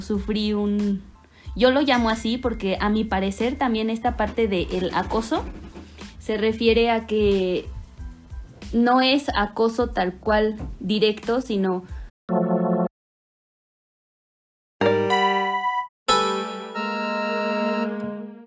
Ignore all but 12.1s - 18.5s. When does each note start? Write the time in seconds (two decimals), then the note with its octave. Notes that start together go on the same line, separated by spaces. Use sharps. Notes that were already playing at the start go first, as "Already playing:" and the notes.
12.29 F3 F#3 A3
14.81 G#2 G3 D#4 A#4 D5
15.10 F#5 B5
16.09 G3 A3 A4 B4 G#5
16.75 G#3 A#3 A#5 E6 F6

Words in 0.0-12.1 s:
sufrí un, yo lo llamo así porque a mi parecer también esta parte del acoso se refiere a que no es acoso tal cual directo, sino